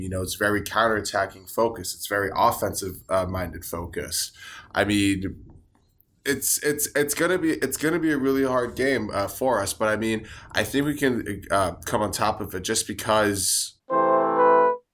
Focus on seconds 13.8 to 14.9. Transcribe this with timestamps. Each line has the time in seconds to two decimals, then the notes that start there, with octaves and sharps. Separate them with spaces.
13.90 C3 E3 A3 C4 C5
14.38 B4